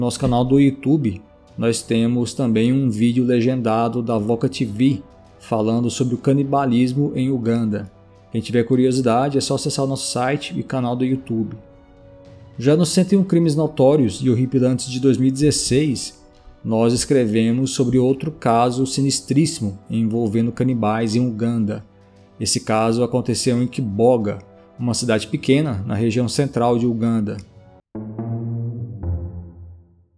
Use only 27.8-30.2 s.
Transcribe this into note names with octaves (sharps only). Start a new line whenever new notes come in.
A2
A#2
B2
G2
F2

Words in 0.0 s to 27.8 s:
nosso canal do YouTube, nós temos também um vídeo legendado da Voca TV falando sobre o canibalismo em Uganda. Quem tiver curiosidade é só acessar o nosso site e canal do YouTube. Já nos 101 Crimes Notórios e Horripilantes de 2016, nós escrevemos sobre outro caso sinistríssimo envolvendo canibais em Uganda. Esse caso aconteceu em Kiboga, uma cidade pequena na região central de Uganda.